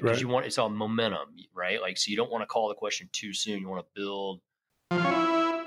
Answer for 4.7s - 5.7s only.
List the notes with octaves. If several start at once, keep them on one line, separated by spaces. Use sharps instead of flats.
F3
F4
C#4
E4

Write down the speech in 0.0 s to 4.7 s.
Because Right. you want, it's all momentum, right? Like, so you don't want to call the question too soon. You want to build